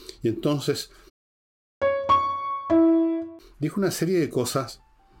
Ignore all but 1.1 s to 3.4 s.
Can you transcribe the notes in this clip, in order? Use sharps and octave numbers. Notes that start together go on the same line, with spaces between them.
C#5
C#6
E4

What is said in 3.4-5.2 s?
dijo una serie de cosas